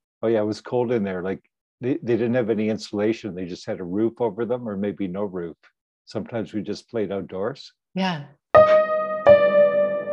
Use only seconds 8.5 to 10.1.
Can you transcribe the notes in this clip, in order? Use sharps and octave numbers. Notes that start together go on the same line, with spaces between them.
D#5
D5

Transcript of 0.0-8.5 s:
Oh yeah, it was cold in there. Like they, they didn't have any insulation. They just had a roof over them, or maybe no roof. Sometimes we just played outdoors. Yeah.